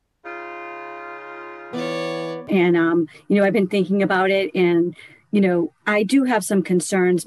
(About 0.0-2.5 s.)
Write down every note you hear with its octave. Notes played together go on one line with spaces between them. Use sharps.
C#3 D#4 F4
E3 B3 C#5 D5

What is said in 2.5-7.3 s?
and um, you know, I've been thinking about it, and you know, I do have some concerns